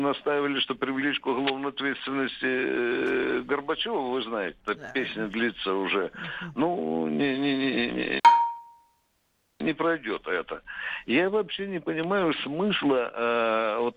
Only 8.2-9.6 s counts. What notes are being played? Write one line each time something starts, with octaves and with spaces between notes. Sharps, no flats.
A#5